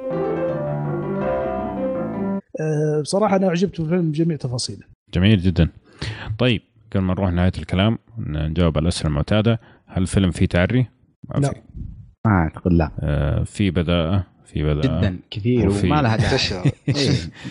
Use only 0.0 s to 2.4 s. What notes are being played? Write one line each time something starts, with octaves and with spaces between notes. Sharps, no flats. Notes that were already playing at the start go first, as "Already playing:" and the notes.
Already playing: C4
E2 G4
A4
E2
C5
D2 D5
D2
G1
G3
D5
C2 C5
C2
G2
C4
A1
G3